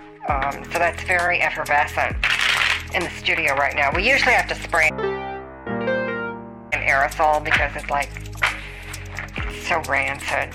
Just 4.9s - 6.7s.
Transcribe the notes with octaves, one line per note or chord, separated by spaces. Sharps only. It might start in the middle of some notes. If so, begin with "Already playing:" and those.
Already playing: C2 C3 G3 C4
A4
G4
A#2 G3 A#3 A#4
A#4
C5
A#4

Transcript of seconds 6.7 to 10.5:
an aerosol because it's like it's so rancid.